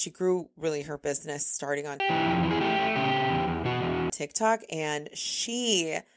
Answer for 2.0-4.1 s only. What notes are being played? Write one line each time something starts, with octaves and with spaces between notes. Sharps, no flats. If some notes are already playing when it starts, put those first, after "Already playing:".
Already playing: G4
E3
F2
E3
G#4
A3 G4
A3
C#3 G4
C#3
E2
E2
B2 F#4
E2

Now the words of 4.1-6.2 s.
TikTok. And she